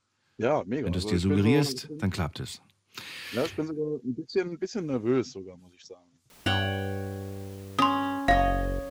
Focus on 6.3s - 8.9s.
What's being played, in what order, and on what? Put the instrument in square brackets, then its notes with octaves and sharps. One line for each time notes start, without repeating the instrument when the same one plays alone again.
[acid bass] G2 [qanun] C#5 F#5 G5
[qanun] C#4 [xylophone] C6 D#6
[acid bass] F#1 [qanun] C#5 D#5 [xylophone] F5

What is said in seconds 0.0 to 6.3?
Ja, mega. Wenn du es Also dir suggerierst, So, dann klappt es. ja, ich bin sogar ein bisschen, ein bisschen nervös sogar, muss ich sagen.